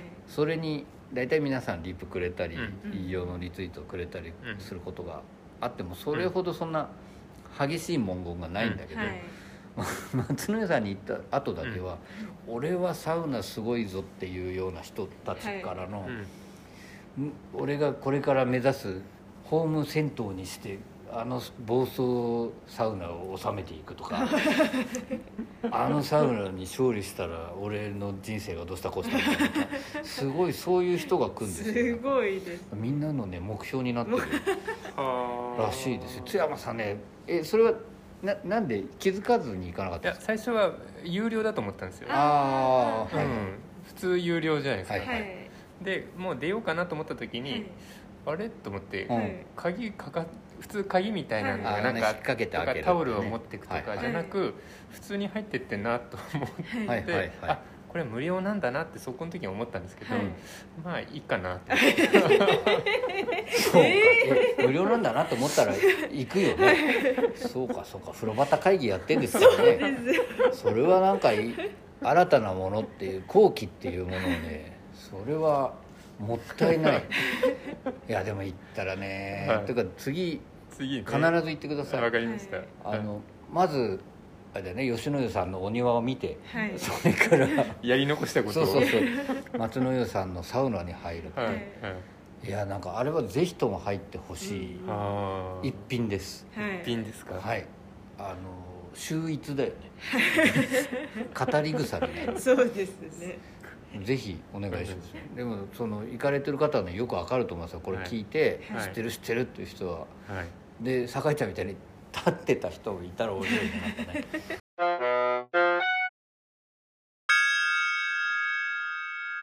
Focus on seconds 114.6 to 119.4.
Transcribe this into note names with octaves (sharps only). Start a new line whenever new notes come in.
F3
B2
F3
F#5
D#6 F6 G6 G#6 C#7 E7